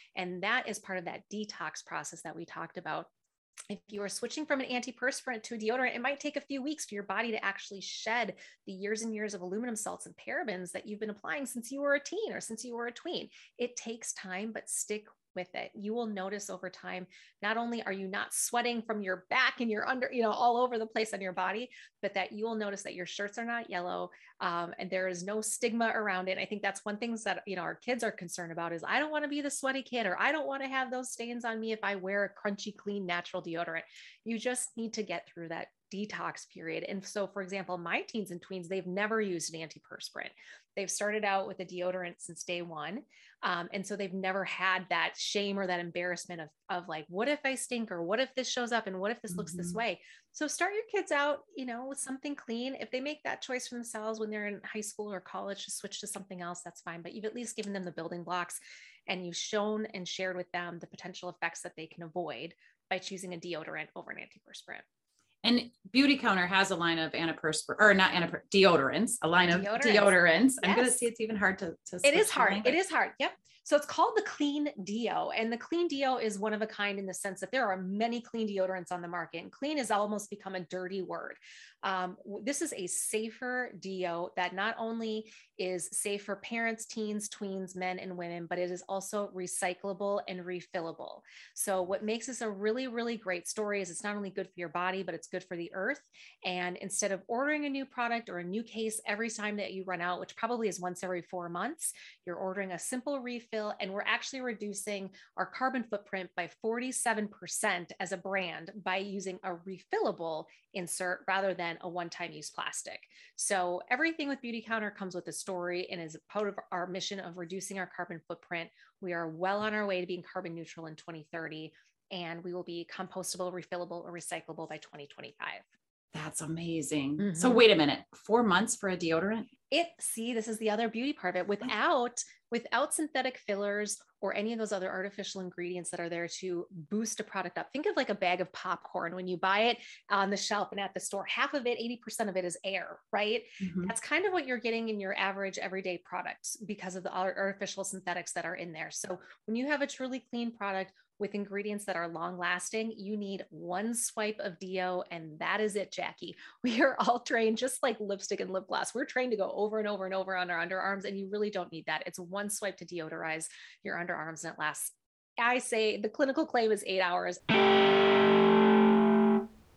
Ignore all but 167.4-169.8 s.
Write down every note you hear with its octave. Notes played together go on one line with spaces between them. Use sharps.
A3 G4